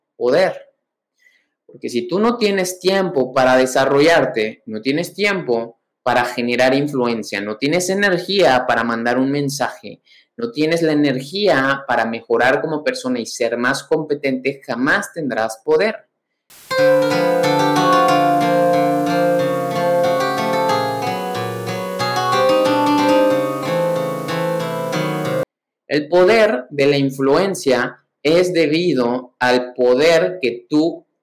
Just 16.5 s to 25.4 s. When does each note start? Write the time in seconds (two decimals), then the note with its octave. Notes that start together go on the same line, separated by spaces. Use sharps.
16.71 C5
16.78 D3 B4
17.02 A#4
17.10 F3 G#3 B3 B4
17.43 D3 A4
17.59 G4
17.76 F3 G#3 B3 F#4
17.92 F4
18.08 D3 F4
18.41 F3 A#3
18.73 D3
19.06 F3 A#3
19.39 C#3
19.71 F3 A3
20.03 C#3 F#4
20.20 G4
20.37 F3 A3
20.53 A4
20.68 A#2 G#4
21.02 F#3 B3
21.35 A#2
21.67 F#3 B3
21.99 B2 G#4
22.16 F#4
22.32 G3 C4 G4
22.49 D#4
22.65 B2 D4
22.86 D4
22.98 G3 C4
23.09 D#4
23.30 C#3
23.62 E3 A3 C4
23.96 C#3
24.28 E3 A3 C4
24.60 C3 E4
24.92 D#3 F#3 B3
25.25 C3